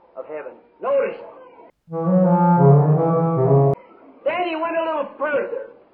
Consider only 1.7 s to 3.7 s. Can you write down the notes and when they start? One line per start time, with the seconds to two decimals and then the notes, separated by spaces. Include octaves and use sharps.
1.90 E3
2.08 F#3
2.25 F3
2.58 C#3
2.70 D3
2.82 D#3
2.95 E3
3.12 E3
3.37 C3
3.47 C#3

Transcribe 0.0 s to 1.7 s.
of heaven. Notice,